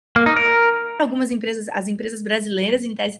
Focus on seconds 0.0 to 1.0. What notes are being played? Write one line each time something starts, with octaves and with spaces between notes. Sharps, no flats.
A#3
D#4
A#4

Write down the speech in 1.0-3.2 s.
algumas empresas, as empresas brasileiras em tese